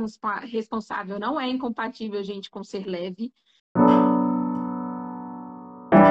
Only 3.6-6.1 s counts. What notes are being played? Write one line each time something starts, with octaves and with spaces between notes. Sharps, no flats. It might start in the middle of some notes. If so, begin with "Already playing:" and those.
F#3 B3 D4 A4
E3 G3 D4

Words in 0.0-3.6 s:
responsável não é incompatível, gente, com ser leve.